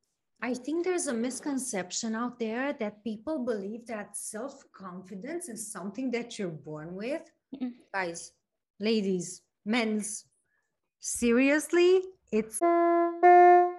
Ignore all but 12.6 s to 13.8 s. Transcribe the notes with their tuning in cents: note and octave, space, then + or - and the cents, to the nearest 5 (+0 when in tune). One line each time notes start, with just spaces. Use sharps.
F4 -40
F4 +25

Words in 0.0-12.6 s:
I think there's a misconception out there that people believe that self confidence is something that you're born with. Mm-hmm. Guys, ladies, men's, seriously, it's